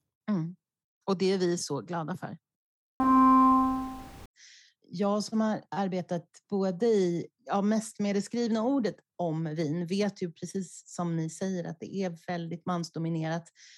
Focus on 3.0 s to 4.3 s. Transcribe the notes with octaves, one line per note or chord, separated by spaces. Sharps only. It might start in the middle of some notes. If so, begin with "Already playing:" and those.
Already playing: C4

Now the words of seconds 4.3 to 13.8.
Jag som har arbetat både i, ja mest med det skrivna ordet om vin, vet ju precis som ni säger att det är väldigt mansdominerat.